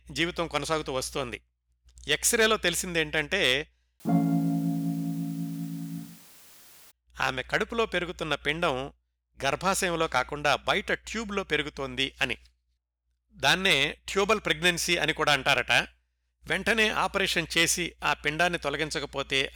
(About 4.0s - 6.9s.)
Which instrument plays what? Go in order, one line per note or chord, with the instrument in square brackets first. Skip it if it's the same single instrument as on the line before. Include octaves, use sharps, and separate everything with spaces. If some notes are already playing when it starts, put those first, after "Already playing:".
[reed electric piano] E3 F3 A3 C#4 F5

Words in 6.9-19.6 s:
ఆమె కడుపులో పెరుగుతున్న పిండం గర్భాశయంలో కాకుండా బయట ట్యూబ్లో పెరుగుతోంది అని. దాన్నే ట్యూబల్ ప్రెగ్నెన్సీ అని కూడా అంటారట. వెంటనే ఆపరేషన్ చేసి ఆ పిండాన్ని తొలగించకపోతే